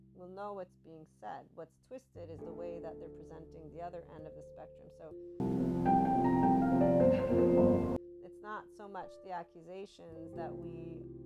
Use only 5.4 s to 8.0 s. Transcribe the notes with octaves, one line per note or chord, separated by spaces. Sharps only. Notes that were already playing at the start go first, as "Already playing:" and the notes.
Already playing: C2 C3 F3
C3 F3
C2 G5
G5
C3 F3
A#5
C2 G5
F5
C3 F3
D5
G1 C5
C5
F2 F3 A#3
C5
G1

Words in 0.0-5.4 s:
We'll know what's being said. What's twisted is the way that they're presenting the other end of the spectrum. So